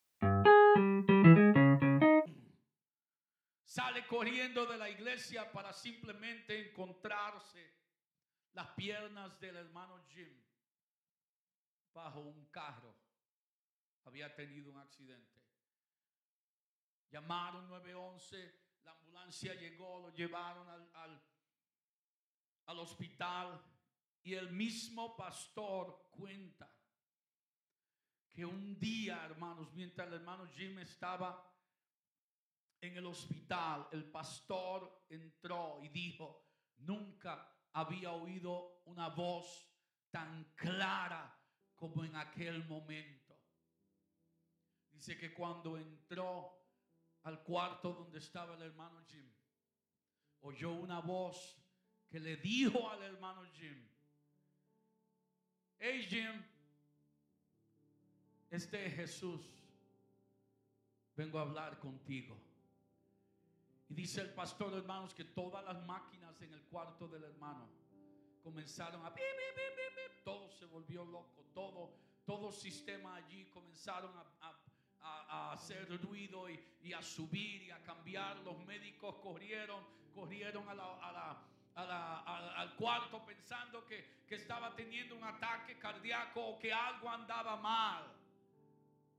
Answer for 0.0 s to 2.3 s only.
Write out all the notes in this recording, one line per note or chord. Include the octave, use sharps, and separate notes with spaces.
G2
G#4
G3
G3
E3
G#3
C#3
C#3
D#4